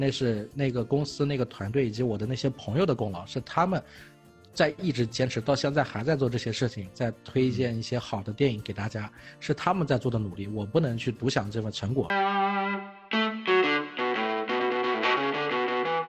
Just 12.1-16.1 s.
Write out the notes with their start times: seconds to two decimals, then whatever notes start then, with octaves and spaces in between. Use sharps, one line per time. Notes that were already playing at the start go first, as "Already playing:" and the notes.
Already playing: G3
13.13 A3
13.48 F#3
13.64 D3
13.99 B2
14.15 A2
14.49 B2
14.61 B2
14.71 B2
14.84 B2
14.94 A2
15.03 B2
15.17 C#3
15.34 D3
15.51 B2
15.68 B2
15.85 E3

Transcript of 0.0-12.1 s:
那是那个公司、那个团队以及我的那些朋友的功劳，是他们。在一直坚持到现在还在做这些事情，在推荐一些好的电影给大家，是他们在做的努力，我不能去独享这份成果。